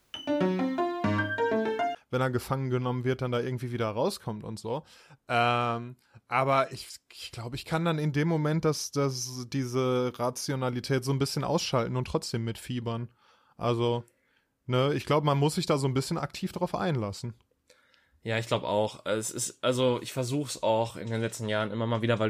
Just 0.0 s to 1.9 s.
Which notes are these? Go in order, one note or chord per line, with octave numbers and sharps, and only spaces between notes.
F#7
D4
F#3
C4
F4
G#2
G6
A#4
A3
A4
F5